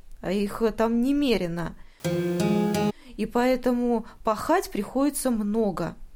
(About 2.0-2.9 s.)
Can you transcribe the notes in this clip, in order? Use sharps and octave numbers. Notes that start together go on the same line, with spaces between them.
F3
G#3
G#3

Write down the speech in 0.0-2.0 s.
а их там немерено.